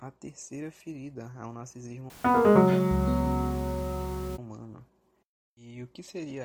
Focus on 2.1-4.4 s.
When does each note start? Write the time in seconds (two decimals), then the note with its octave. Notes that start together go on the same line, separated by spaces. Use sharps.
2.24 B3
2.34 A#3
2.45 G#3
2.55 C#3 F#3
2.73 G#3
2.91 C#2
3.07 B3
3.25 C#3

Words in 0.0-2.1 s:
a terceira ferida ao narcisismo